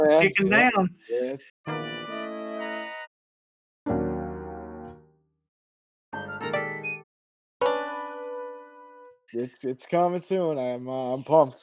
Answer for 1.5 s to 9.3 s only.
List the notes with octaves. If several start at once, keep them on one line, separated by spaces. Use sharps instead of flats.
A#1 D#3 E3 A#3 B3 B4 D5
A3 C#4 E4 D#5
B4 F#5 A#5
D#2 F#3 A#3 C#4 D4
G1 G#3 A5 G6
F6
A#2 D#3 G#3 A4 A#4 A#5
G4 A4 D5 B6
D#7
C#4 D4 B4